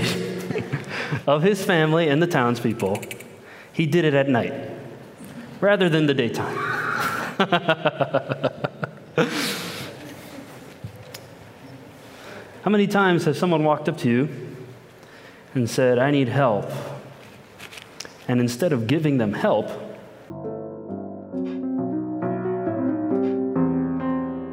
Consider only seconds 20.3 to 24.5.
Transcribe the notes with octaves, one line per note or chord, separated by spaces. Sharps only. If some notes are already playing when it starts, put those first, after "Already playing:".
Already playing: G1 E4
A3
G2
F#3 C4
C4
B1
D#4
B1 E4
F#4
A2 E4
C4
D#4
G3 C4
E2 C4
C4